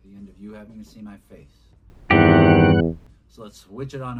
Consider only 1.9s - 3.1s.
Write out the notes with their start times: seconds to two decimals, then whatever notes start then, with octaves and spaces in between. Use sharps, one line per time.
2.11 E2 G2 D#3 E3 C4 G4 F#5